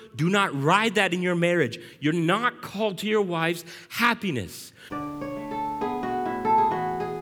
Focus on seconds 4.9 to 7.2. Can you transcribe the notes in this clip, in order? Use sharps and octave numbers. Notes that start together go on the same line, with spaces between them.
D3 D5
C#5
A3
A4
B3 G#4
F#4
A2 E4
A4
G#4
E3 F#4
G#4